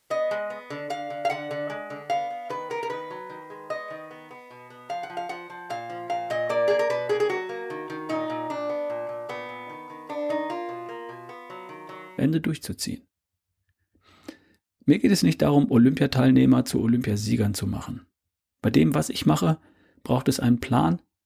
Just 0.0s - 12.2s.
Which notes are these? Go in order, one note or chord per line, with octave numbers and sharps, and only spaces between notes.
B3 D#5
G#3
B3
D3
D3 F5
D3
F5
D3 F#5
D3
G#3
D3
B3 F5
B3
D#3 B4
B3 A#4
A#4
D#3 B4
F#3
D#3
G#3
B3 D#5
D#3
B3
B3
B2
B3
F3 F5
F#5
F3
F5
F3 F#5
F3
A#2 F5
F3
A#2 F5
A#2 D#5
A#3 D5
A#3 G#4
A#4
B2 B4
A#3 G#4
G#4
F#3 F#4
A#3
D#3
D#3
A#2 D#4
A#2
A#2 D4
B3
A#2
A#2
A#2 B3
A#2
D#3
D#3
B3 D4
D#3 D#4
A#3 F4
B2
A#3
B2
B3
F#3
D#3
F#3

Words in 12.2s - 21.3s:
Ende durchzuziehen. Mir geht es nicht darum, Olympiateilnehmer zu Olympiasiegern zu machen. Bei dem, was ich mache, Braucht es einen Plan?